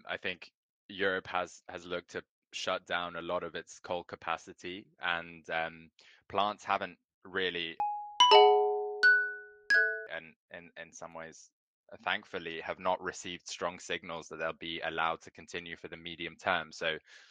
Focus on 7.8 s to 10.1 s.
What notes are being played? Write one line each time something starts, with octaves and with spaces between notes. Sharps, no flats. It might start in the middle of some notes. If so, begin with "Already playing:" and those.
Already playing: G#5
B5
G#4 D#5 F#5 A5
F#6
G#6
A4 E5 F#6